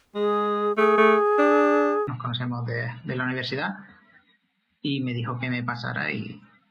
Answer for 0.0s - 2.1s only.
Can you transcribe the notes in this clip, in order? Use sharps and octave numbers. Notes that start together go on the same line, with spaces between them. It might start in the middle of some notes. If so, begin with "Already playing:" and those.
G#3 G#4
A3 G#4
A3
D4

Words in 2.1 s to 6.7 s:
Nos conocemos de, de la universidad y me dijo que me pasara y,